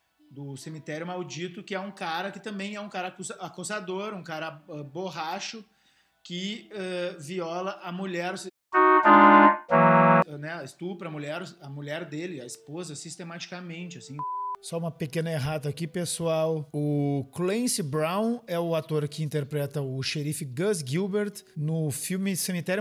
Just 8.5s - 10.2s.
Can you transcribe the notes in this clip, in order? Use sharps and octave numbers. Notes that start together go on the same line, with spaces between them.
D#4 F#4
G#3 D4 D#4 F4
E3 F#3 A#3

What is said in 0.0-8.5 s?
do Cemitério Maldito, que é um cara que também é um cara acusa- acosador, um cara ah, borracho, que ah, viola a mulher,